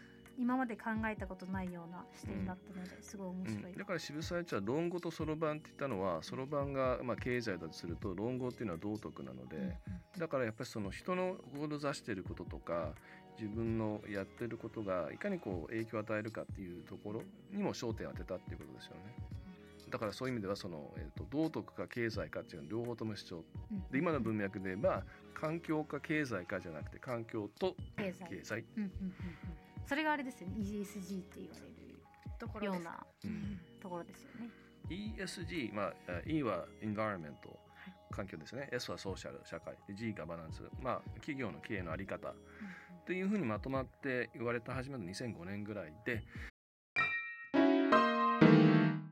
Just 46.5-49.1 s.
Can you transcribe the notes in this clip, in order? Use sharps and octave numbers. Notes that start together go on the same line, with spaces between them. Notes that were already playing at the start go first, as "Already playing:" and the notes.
E6 A#6 D7
C#4 D#4 E4 F#4
A#3 D#5 C6 E6 G6
D#3 E3 G3 A3 A#3 D#4